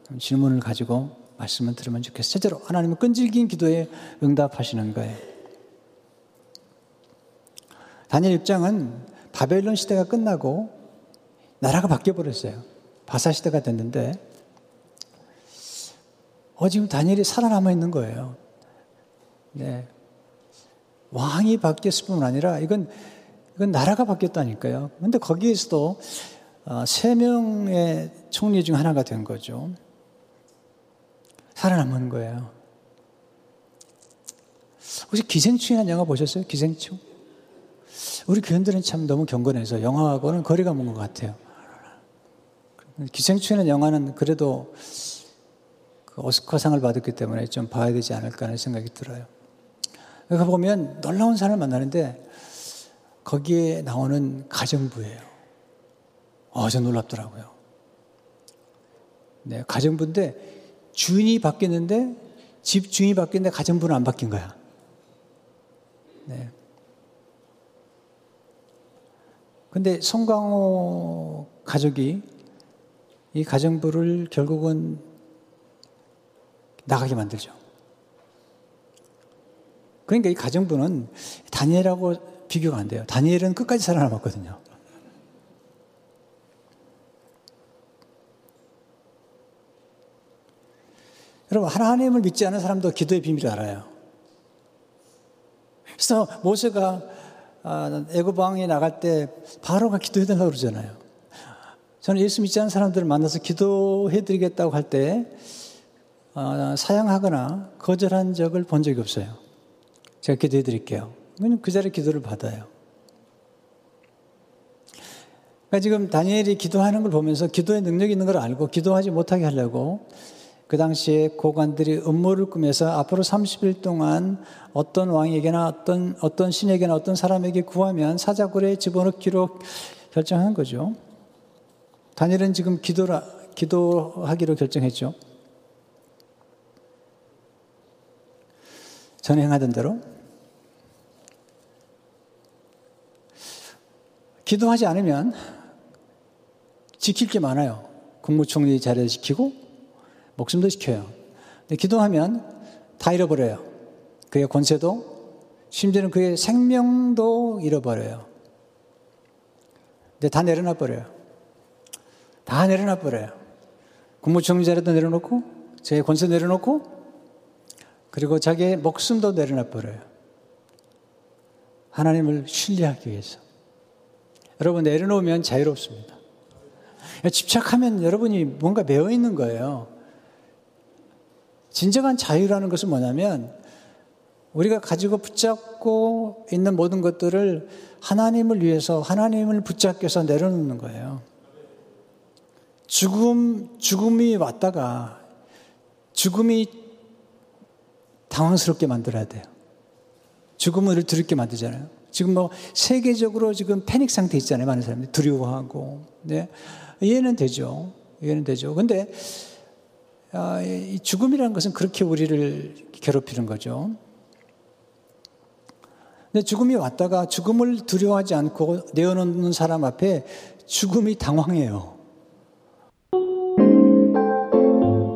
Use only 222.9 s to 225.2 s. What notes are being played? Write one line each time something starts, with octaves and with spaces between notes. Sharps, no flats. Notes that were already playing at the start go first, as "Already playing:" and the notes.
F#4
G#3 A#3 C#4 D#4 C5
A4 C5 G5
A3 C4 F4 A4 C5 C#5
G#2 F4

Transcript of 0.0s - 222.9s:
질문을 가지고 말씀을 들으면 좋겠어요. 실제로 하나님은 끈질긴 기도에 응답하시는 거예요. 다니엘 입장은 바벨론 시대가 끝나고 나라가 바뀌어 버렸어요. 바사 시대가 됐는데 어, 지금 다니엘이 살아남아 있는 거예요. 네. 왕이 바뀌었을 뿐 아니라 이건, 이건 나라가 바뀌었다니까요. 근데 거기에서도 어, 세 명의 총리 중 하나가 된 거죠. 살아남은 거예요. 혹시 기생충이라는 영화 보셨어요? 기생충? 우리 교인들은 참 너무 경건해서 영화하고는 거리가 먼것 같아요. 기생충이라는 영화는 그래도 그 오스카상을 받았기 때문에 좀 봐야 되지 않을까 하는 생각이 들어요. 그러니까 보면 놀라운 사람을 만나는데 거기에 나오는 가정부예요. 어, 저 놀랍더라고요. 네, 가정부인데 주인이 바뀌었는데 집 주인이 바뀌었는데 가정부는 안 바뀐 거야. 네. 근데 송강호 가족이 이 가정부를 결국은 나가게 만들죠. 그러니까 이 가정부는 다니엘하고 비교가 안 돼요. 다니엘은 끝까지 살아남았거든요. 여러분, 하나님을 믿지 않은 사람도 기도의 비밀을 알아요. 그래서 모세가 아, 애굽왕에 나갈 때 바로가 기도해달라고 그러잖아요. 저는 예수 믿지 않는 사람들을 만나서 기도해드리겠다고 할때 어, 사양하거나 거절한 적을 본 적이 없어요. 제가 기도해 드릴게요. 그 자리에 기도를 받아요. 그러니까 지금 다니엘이 기도하는 걸 보면서 기도의 능력이 있는 걸 알고 기도하지 못하게 하려고 그 당시에 고관들이 음모를 꾸며서 앞으로 30일 동안 어떤 왕에게나 어떤, 어떤 신에게나 어떤 사람에게 구하면 사자굴에 집어넣기로 결정한 거죠. 다니엘은 지금 기도라, 기도하기로 결정했죠. 전에 행하던 대로 기도하지 않으면 지킬 게 많아요. 국무총리 자리도 지키고 목숨도 지켜요. 근데 기도하면 다 잃어버려요. 그의 권세도 심지어는 그의 생명도 잃어버려요. 근데 다 내려놔 버려요. 다 내려놔 버려요. 국무총리 자리도 내려놓고 제 권세 내려놓고 그리고 자기의 목숨도 내려놔 버려요. 하나님을 신뢰하기 위해서. 여러분 내려놓으면 자유롭습니다. 집착하면 여러분이 뭔가 매어 있는 거예요. 진정한 자유라는 것은 뭐냐면 우리가 가지고 붙잡고 있는 모든 것들을 하나님을 위해서 하나님을 붙잡겨서 내려놓는 거예요. 죽음, 죽음이 왔다가 죽음이 당황스럽게 만들어야 돼요. 죽음을 두렵게 만들잖아요. 지금 뭐 세계적으로 지금 패닉 상태 있잖아요. 많은 사람들이 두려워하고. 네. 이해는 되죠. 이해는 되죠. 근데 아, 이 죽음이라는 것은 그렇게 우리를 괴롭히는 거죠. 근데 죽음이 왔다가 죽음을 두려워하지 않고 내어놓는 사람 앞에 죽음이 당황해요.